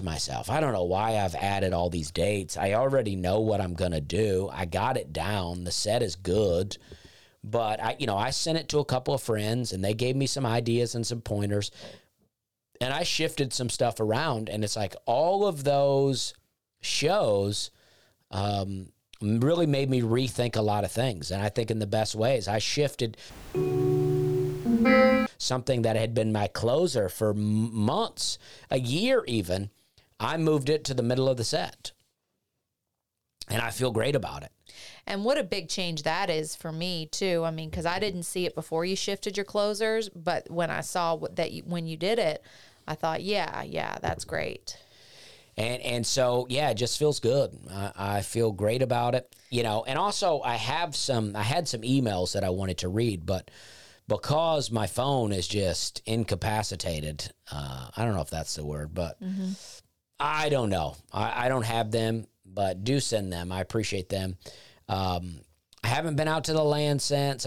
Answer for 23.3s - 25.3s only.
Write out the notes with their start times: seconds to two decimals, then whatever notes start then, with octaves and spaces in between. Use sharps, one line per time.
23.55 B2 D3 F#4
24.65 G1 A3 A#3
24.85 A3 C4 G#6 B6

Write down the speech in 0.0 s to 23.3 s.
myself, I don't know why I've added all these dates. I already know what I'm going to do. I got it down. The set is good. But I, you know, I sent it to a couple of friends and they gave me some ideas and some pointers. And I shifted some stuff around and it's like all of those shows um, really made me rethink a lot of things. And I think in the best ways, I shifted